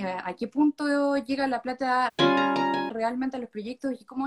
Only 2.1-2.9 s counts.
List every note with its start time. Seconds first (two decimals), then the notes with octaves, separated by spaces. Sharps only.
2.19 G3 C#4 F4 G#5
2.37 A#5
2.56 A#5
2.74 G#5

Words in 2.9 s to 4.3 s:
realmente a los proyectos y cómo